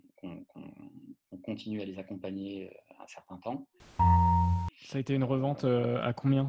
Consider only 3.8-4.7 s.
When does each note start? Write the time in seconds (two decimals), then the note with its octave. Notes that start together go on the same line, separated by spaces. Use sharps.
3.99 F2 A#5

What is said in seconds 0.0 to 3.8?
qu'on continue à les accompagner un certain temps.